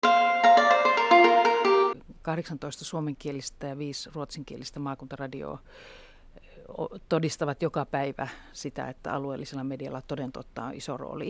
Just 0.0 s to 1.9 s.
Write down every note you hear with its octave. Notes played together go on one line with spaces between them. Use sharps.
C5 F5
F5 A#5
D5
C5
C5
A#4
F4
A#4
A#4
G4